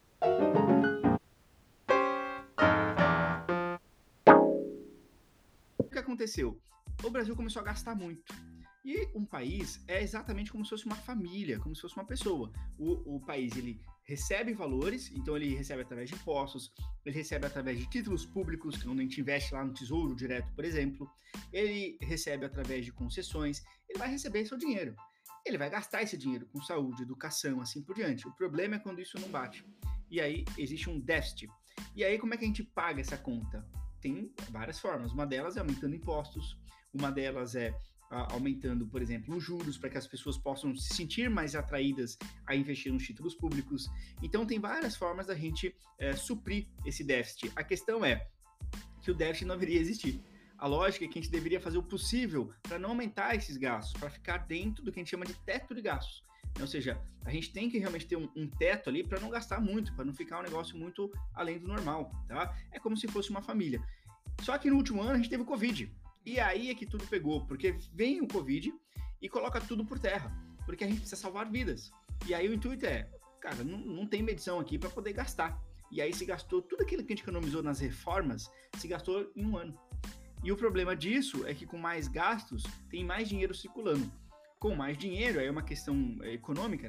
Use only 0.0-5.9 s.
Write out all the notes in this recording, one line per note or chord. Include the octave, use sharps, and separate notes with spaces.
F#4 A#4 E5 F5
G3 D4 D#4 C5 D#5
F#2 C#3 G#3 A4 A#5
C#3 F#3 G#3 A3 C#4
G#4 F#6
A#1 F2 G#3 A#3 G5
C#4 G4 C5
F2 G#2 D#4 A4 D#5 F6
A#1 E2 D5
F3
F3 G#3 A#3 C4 C#4 D#4